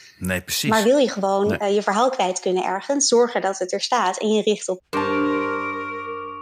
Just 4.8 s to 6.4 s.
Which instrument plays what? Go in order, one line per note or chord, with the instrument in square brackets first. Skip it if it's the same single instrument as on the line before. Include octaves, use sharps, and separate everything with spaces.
[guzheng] G2 [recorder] A#4 [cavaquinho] C5 A5 [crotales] C#6 D6 F7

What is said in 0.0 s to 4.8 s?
Nee, precies. Maar wil je gewoon Nee. uh, je verhaal kwijt kunnen ergens, zorgen dat het er staat en je richt op